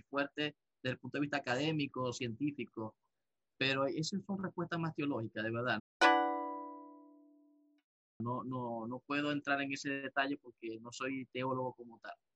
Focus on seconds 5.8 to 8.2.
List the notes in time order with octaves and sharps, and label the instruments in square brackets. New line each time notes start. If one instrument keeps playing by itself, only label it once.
[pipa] D4 E4 B4 F#5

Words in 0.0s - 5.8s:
fuerte desde el punto de vista académico, científico. Pero esas son respuestas más teológicas, de verdad.